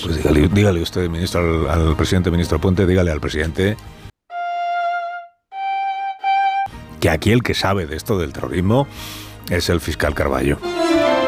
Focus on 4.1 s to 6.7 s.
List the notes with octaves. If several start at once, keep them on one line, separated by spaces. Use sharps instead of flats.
F5
G5
G5